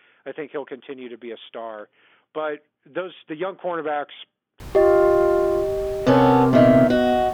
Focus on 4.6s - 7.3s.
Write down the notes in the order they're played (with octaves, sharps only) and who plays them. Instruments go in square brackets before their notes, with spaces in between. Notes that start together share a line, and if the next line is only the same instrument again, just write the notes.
[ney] F4 [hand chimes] G4 D#5
[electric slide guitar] C3 [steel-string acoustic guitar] B3 C#4 A4 [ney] A#4
[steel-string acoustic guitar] A#2 D#3 [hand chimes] B3 [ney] E5
[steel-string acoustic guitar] F#4 [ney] D#5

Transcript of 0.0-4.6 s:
I think he'll continue to be a star. But those the young cornerbacks,